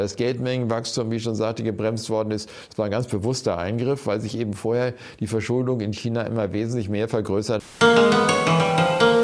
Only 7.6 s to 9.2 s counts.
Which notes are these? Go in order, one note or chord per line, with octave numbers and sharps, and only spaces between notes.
A#3
G#3
B3
C#5
E3
G3
F3
A#3